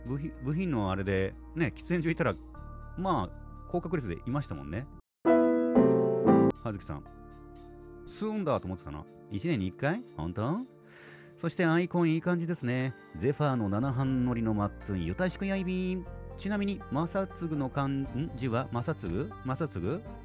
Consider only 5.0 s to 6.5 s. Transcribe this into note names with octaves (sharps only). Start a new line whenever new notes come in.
B3 E4 B4 E5
C3 F#3 A3 C4
A2 E3 G3 C4 G4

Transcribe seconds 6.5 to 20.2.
葉月さん。吸うんだと思ってたな。1年に1回？本当？そしてアイコンいい感じですね。ゼファーの7半乗りのマッツン、ゆたしくやいびん。ちなみに、マサツグの漢字は、マサツグマサツグ